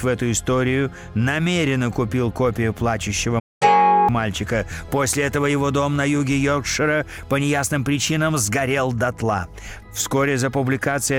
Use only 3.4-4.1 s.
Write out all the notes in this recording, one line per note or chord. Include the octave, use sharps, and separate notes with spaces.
F#3 A#3 C#4 G#4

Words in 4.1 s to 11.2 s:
мальчика. После этого его дом на юге Йоркшира по неясным причинам сгорел дотла. Вскоре за публикацией